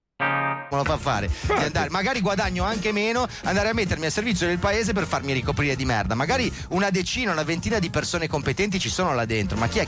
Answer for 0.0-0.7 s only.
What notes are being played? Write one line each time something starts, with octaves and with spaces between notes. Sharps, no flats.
C#3 F3 A#3 D#4 G4